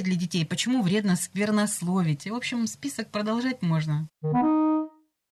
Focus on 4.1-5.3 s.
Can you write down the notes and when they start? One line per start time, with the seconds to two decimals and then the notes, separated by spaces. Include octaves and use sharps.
4.23 D#3
4.33 B3
4.42 D#4